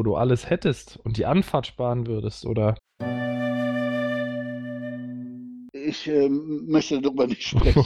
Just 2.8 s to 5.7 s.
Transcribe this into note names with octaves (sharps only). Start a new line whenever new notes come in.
B2 D5